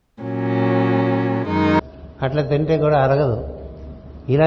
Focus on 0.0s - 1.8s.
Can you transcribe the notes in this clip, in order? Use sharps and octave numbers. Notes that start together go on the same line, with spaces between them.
A#2 F#3 C#4
F#2 D#3 G#3 D#4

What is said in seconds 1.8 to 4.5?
అట్లా తింటే కూడా అరగదు. ఇలా